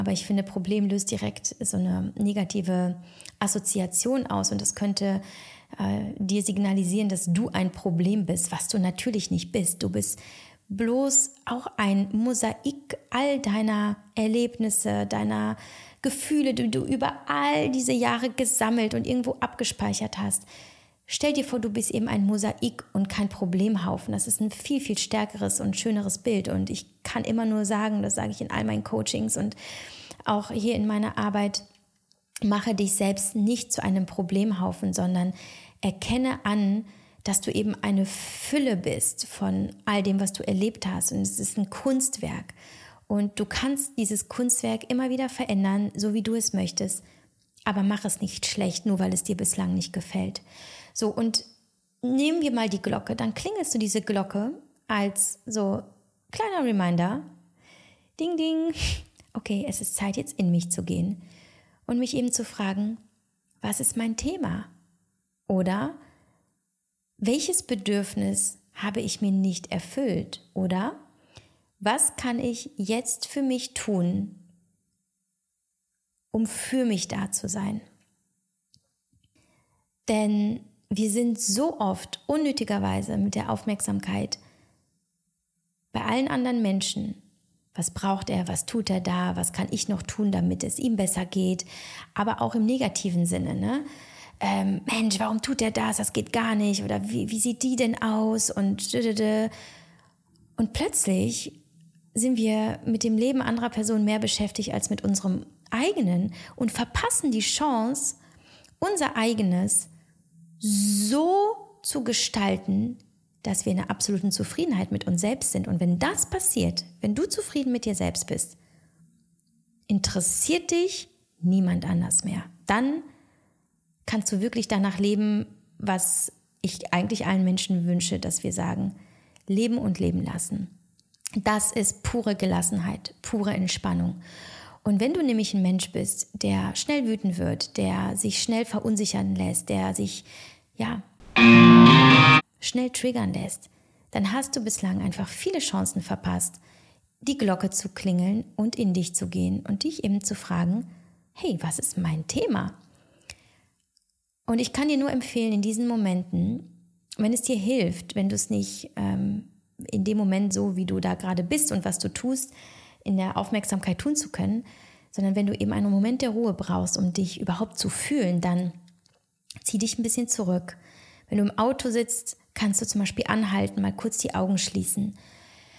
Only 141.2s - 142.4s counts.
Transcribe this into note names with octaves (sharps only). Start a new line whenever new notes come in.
A#2
F3
F3
C3 D#3
C#3
D#3
C3